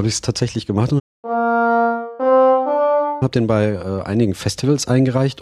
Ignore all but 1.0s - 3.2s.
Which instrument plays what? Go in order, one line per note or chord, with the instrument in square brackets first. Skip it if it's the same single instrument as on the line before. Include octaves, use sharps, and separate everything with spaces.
[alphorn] A#3
C4
D4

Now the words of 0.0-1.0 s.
habe ich es tatsächlich gemacht und